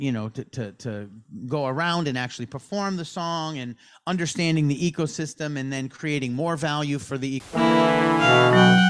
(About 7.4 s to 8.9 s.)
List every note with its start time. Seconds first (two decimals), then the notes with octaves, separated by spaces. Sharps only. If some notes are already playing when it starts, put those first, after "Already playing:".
7.55 D3 E3 A#3 E4
8.20 B2 F5
8.53 F#3 F#5 G5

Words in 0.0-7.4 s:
you know to to, to go around and actually perform the song and understanding the ecosystem and then creating more value for the